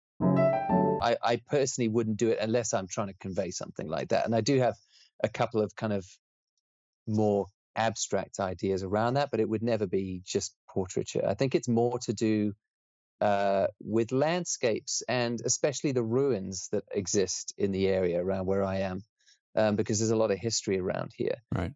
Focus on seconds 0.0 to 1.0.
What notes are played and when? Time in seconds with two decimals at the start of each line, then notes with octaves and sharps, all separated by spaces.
0.20 F#1 F#2 C#3 F#3
0.36 E5
0.53 G5
0.69 G1 G2 F#3 A3 A5